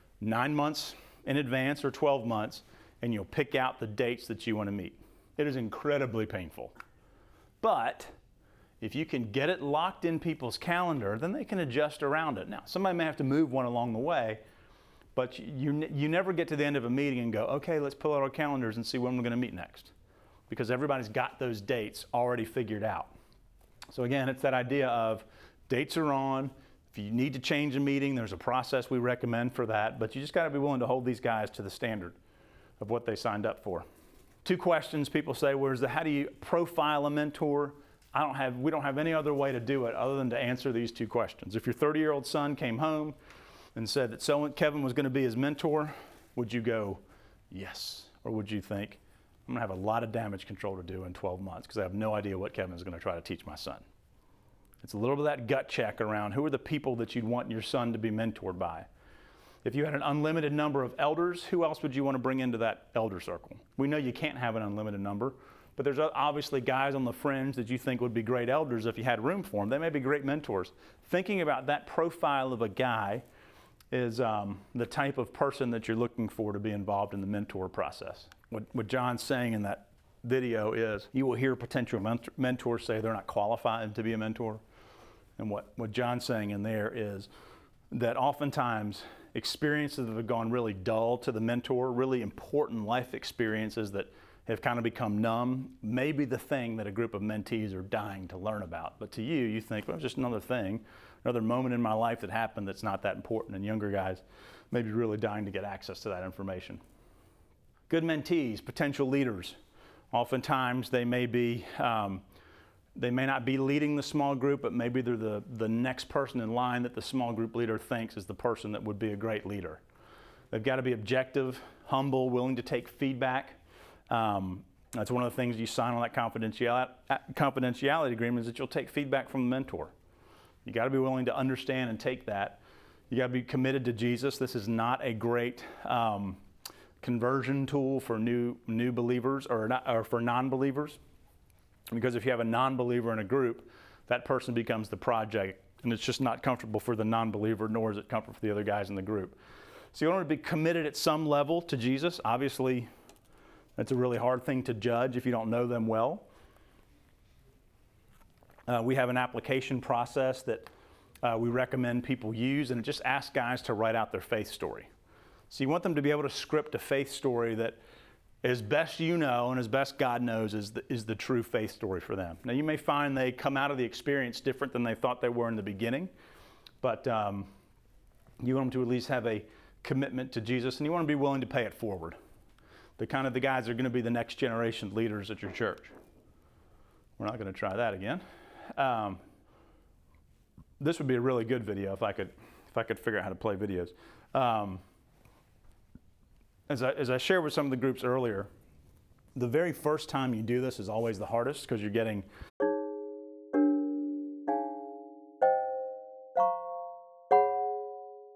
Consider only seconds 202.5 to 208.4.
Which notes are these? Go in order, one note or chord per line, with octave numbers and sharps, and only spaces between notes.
D#4 G#4 C#5
D4 G4 A#4 C#5
D#4 G#4 C#5 F5 G#5
C5 D#5 G5
C5 F5 A#5 C#6
G#4 C#5 F#5 B5